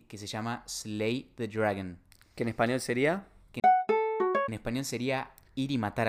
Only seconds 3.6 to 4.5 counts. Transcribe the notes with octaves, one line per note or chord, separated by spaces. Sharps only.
F#5
A4
F#4
C#5